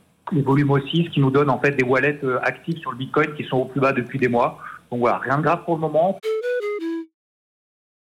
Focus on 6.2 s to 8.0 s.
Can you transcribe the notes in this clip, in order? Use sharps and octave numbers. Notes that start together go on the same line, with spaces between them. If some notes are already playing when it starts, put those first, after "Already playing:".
A4
B4
G#4
E4